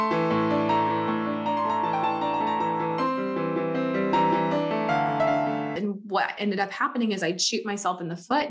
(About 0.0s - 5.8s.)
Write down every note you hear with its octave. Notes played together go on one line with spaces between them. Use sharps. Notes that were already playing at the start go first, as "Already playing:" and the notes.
Already playing: A3 C6
E3
A2
D4
A3 A#5
E3
A2
D4
D4 A#5
C6
A3
A#5
E3 A5
G5
E3 A5
D4 A#5
A#5
A3
A#5
E3 A#5
E3
C4 C6
G3
E3
E3
C4
G3
E3 A#5
E3
D4
A3
D3 F5
D3
E5
D4 F5
A3